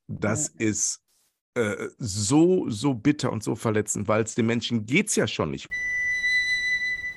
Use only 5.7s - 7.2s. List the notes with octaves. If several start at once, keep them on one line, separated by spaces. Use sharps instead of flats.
B6